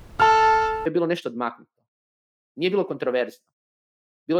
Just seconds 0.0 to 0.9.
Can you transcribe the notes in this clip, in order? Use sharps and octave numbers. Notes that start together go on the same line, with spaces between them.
A4 A5 F6